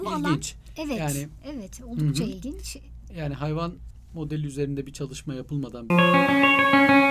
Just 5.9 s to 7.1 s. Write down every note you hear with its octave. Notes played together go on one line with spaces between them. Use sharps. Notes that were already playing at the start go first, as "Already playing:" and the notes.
Already playing: F3
C#5
C#4
C#4
C#5
C#5
C#4
C#4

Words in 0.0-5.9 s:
bu alan İlginç. evet Yani- evet oldukça Hı hı. ilginç. Yani hayvan modeli üzerinde bir çalışma yapılmadan